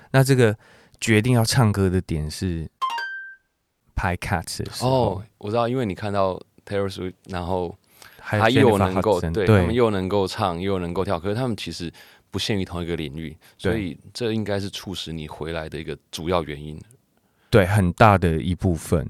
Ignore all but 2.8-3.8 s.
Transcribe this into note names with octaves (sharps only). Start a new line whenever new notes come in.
C6
A#5
G6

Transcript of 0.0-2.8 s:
那这个决定要唱歌的点是